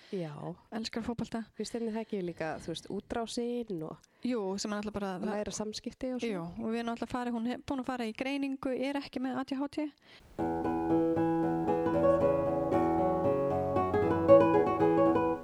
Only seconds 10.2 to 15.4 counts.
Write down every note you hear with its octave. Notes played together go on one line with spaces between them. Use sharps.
E2
E2 B4
E3
E3
E2
E3 G#4
B4
E2
C#5
C#3 B4
E2
E2 F#4
F#3
C#3
F#2
F#2 F#4
G#4
E3
B4
E3 C#5
B4
E2 G#4
F#4
E3 G#4
C#5
E2
B4